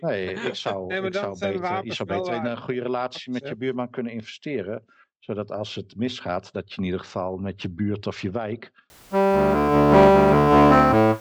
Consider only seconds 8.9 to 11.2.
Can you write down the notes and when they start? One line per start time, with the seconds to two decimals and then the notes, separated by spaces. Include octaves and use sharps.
9.13 G3
9.32 D2
9.52 D3
9.71 D2
9.92 G3
10.11 D2
10.31 D3
10.50 D2
10.70 C4
10.90 A2